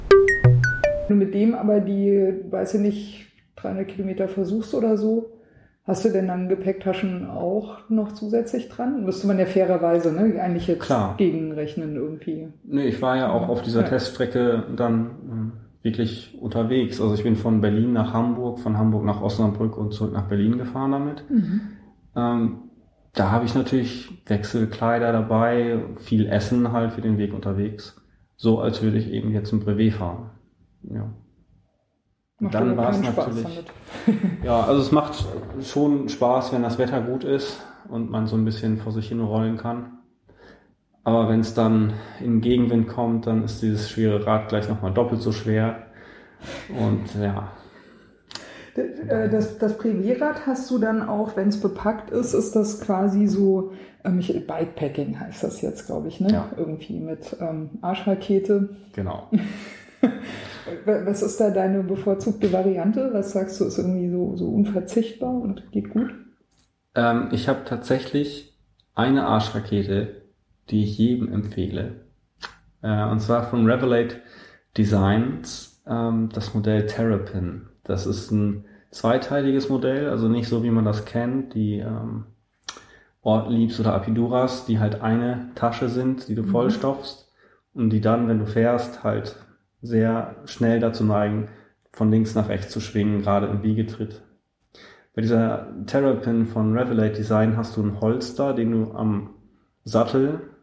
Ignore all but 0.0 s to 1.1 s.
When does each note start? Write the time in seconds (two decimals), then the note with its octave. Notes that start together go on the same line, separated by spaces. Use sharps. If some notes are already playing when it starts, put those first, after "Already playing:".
0.11 G4
0.28 A#6
0.44 B2
0.64 F#6
0.84 D5